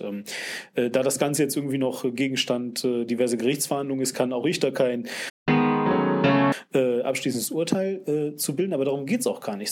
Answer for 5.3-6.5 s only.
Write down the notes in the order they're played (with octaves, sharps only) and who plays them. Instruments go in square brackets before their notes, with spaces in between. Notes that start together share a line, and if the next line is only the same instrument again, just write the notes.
[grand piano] D#3 [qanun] G#3 B3
[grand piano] F#3 A3 C#4
[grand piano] C#3 [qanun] A3 C#4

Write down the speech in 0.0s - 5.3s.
Ähm, äh, da das Ganze jetzt irgendwie noch Gegenstand äh, diverse Gerichtsverhandlungen ist, kann auch Richter kein